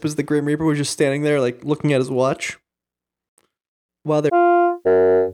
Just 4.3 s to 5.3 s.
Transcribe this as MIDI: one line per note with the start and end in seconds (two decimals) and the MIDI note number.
4.32 4.70 65
4.85 5.24 42